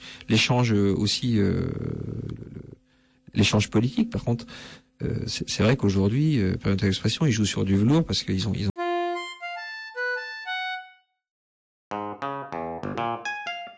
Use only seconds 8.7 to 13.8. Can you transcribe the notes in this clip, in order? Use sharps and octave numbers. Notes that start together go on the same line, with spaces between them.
F4
C6
F5
A5
B4
A5
F#5
G#2
C#3
E2
G1
A#2
G#5
F5